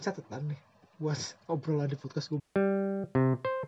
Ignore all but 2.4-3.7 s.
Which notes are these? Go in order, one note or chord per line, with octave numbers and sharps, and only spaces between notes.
G3
C3
C5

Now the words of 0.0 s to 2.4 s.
catatan nih. Buat obrolan di podcast gue